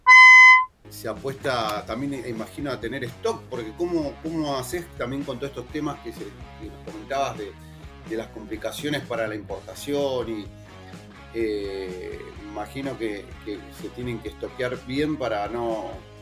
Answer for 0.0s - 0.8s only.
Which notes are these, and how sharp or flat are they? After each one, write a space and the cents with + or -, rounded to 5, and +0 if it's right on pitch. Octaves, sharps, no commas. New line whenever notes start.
C6 -45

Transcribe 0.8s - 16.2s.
apuesta también, imagino, a tener stock, porque ¿cómo, cómo haces también con todos estos temas que, nos comentabas de, las complicaciones para la importación y eh, imagino que, se tienen que estoquear bien para no,